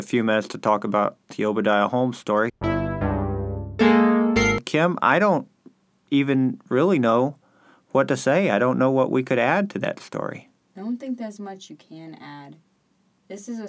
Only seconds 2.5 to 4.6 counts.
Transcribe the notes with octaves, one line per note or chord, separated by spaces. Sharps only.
G1 G2 E4
C#2 G2
G#3 A#3 A4
G#1 A4 A#4 C7